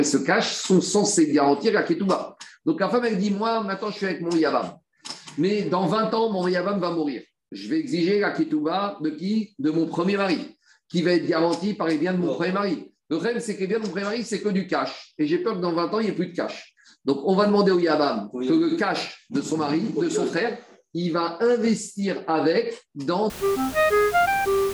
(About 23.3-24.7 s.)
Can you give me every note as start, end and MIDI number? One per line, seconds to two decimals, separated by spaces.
23.42 23.55 67
23.57 23.68 60
23.74 23.90 75
23.91 24.08 68
24.14 24.26 77
24.27 24.45 79
24.46 24.69 67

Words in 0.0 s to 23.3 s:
et ce cash sont censés garantir la Ketouba. Donc, la femme, elle dit Moi, maintenant, je suis avec mon Yabam. Mais dans 20 ans, mon Yavam va mourir. Je vais exiger la Ketouba de qui? De mon premier mari, qui va être garanti par les biens de mon premier mari. Le problème, c'est que les biens de mon premier mari, c'est que du cash. Et j'ai peur que dans 20 ans, il n'y ait plus de cash. Donc, on va demander au Yavam que le cash de son mari, de son frère, il va investir avec dans